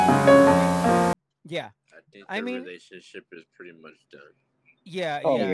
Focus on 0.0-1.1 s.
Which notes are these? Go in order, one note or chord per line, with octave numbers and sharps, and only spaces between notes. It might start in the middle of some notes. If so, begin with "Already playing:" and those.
Already playing: F#2 F#5 G#5
C#3 G#3
C#5
F2
F3 A#3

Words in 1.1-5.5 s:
Yeah, I think I mean- relationship is pretty much done. yeah, Oh, yeah,